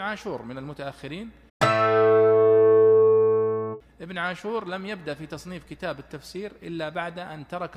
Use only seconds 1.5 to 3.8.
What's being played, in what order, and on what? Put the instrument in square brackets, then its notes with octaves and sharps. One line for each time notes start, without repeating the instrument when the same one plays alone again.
[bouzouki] A2 A3 E5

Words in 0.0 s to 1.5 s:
عاشور من المتأخرين